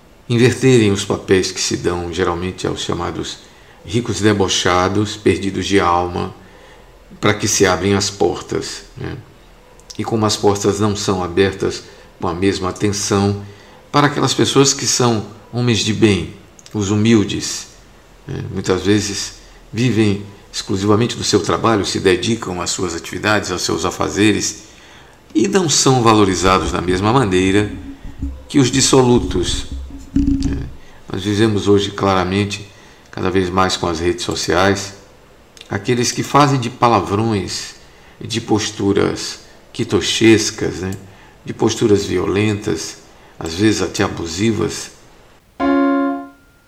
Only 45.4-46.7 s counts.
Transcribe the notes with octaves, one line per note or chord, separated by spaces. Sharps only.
C#4 F4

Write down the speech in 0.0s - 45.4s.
inverterem os papéis que se dão geralmente aos chamados ricos debochados, perdidos de alma, para que se abrem as portas. Né? E como as portas não são abertas com a mesma atenção para aquelas pessoas que são homens de bem, os humildes, né? muitas vezes vivem exclusivamente do seu trabalho, se dedicam às suas atividades, aos seus afazeres e não são valorizados da mesma maneira que os dissolutos. Né? Nós vivemos hoje claramente, cada vez mais com as redes sociais, aqueles que fazem de palavrões de posturas quitochescas, né? de posturas violentas, às vezes até abusivas,